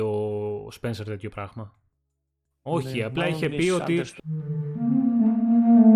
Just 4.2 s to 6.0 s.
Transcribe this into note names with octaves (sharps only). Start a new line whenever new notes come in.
D#3
D3
D3
A#3
C4
A#3
A3
A#3
A#3
A#3
A3